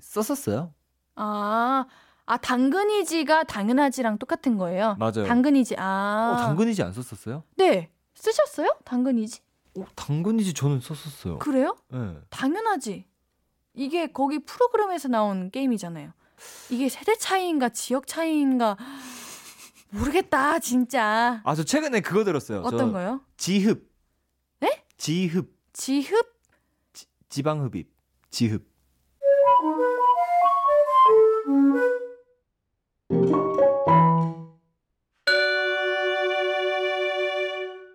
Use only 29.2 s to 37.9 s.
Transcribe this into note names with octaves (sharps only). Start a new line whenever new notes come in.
C#5
B5
D#4
B4
B5
F5
C#6
D5
C6
A4
C#4
B4
C3 F3 A#3 G4
D#4 G4 C#6
C#5 G#5
E3 B5
F#4 D5 F#6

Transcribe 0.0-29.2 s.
썼었어요. 아, 아 당근이지가 당연하지랑 똑같은 거예요. 맞아요. 당근이지. 아, 어, 당근이지 안 썼었어요? 네. 쓰셨어요? 당근이지? 어, 당근이지 저는 썼었어요. 그래요? 네. 당연하지. 이게 거기 프로그램에서 나온 게임이잖아요. 이게 세대 차이인가 지역 차이인가 모르겠다, 진짜. 아, 저 최근에 그거 들었어요. 저 어떤 거요? 지흡. 네? 지흡. 지흡? 지방흡입. 지흡.